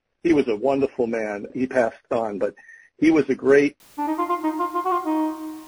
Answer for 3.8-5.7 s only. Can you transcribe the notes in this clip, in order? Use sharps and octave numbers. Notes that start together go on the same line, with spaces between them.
D4
D#4
F4
F4
D#4
F4
F4
F#4
F4
D#4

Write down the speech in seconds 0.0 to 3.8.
He was a wonderful man. He passed on, but he was a great.